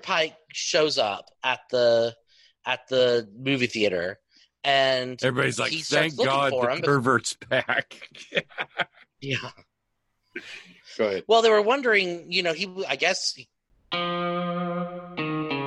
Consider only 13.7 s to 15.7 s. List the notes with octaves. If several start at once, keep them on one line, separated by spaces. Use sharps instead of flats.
F3
D#3
C#3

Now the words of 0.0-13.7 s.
Pike shows up at the at the movie theater, and everybody's like, he "Thank God for the him, but- pervert's back." yeah. Go ahead. Well, they were wondering. You know, he I guess he,